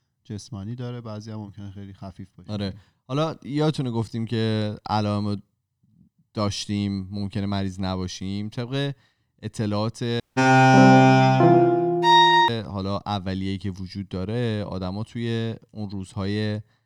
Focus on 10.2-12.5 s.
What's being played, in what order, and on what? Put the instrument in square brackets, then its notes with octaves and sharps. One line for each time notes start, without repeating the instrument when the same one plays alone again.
[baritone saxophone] C3
[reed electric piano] G3 C4
E3 F4
[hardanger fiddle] A#5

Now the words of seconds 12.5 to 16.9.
حالا اولیه‌ای که وجود داره آدما توی اون روزهای